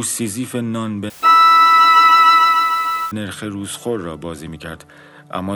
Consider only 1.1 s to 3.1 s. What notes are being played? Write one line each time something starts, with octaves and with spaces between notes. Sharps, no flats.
B5 E6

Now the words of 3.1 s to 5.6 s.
نرخ روزخور را بازی می کرد اما